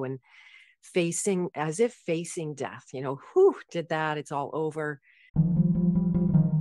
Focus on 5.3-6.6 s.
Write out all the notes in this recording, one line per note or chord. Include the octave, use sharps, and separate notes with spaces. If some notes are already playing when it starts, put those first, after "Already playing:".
D#3 F3
F3 G3
F3 G3
F3 G3
F3 G3
E3
D#3 F3